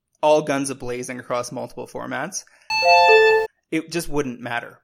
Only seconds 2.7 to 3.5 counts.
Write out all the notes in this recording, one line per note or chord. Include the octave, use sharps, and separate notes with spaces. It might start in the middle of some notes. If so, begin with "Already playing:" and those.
Already playing: A5
C5 F5
A4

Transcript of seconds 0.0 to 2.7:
all guns ablazing across multiple formats,